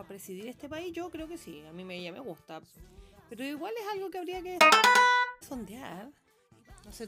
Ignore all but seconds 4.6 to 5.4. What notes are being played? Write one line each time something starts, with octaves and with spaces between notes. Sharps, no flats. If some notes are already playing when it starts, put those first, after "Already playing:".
D#4
A4
B4
B4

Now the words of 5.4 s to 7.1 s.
sondear. No sé,